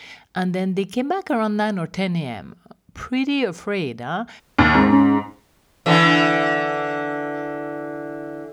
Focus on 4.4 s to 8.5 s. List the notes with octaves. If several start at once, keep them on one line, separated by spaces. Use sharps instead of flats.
D#2
G#2 C4
C#4
D3 E3